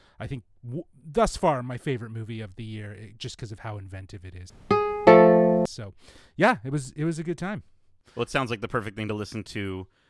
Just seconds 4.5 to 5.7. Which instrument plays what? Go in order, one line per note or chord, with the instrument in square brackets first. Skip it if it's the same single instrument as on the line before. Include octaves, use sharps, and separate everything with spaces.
[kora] G#4
F3 A3 A4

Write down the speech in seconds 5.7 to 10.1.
So, yeah, it was it was a good time. Well, it sounds like the perfect thing to listen to